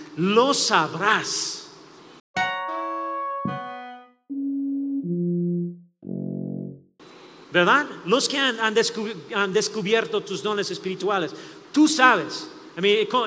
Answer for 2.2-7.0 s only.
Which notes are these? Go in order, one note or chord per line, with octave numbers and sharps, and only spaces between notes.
C#5 F#5 A#5
E4
B3
C#4
F3
F#1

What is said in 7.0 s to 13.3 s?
¿Verdad? Los que han, descubierto tus dones espirituales, tú sabes.